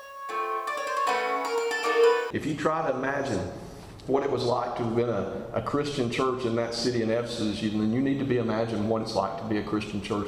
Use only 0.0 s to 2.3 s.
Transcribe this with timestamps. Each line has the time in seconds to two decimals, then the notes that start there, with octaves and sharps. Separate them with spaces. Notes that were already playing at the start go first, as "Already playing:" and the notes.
Already playing: C#5
0.29 A3 C4 F4
0.67 D5
0.77 C#5
0.87 C5
0.97 C#5
1.07 A3 C#4 F#4 B4
1.45 A#4
1.58 A#4
1.71 A4
1.83 A#3 D#4 F#4 A4 A#4
2.03 B4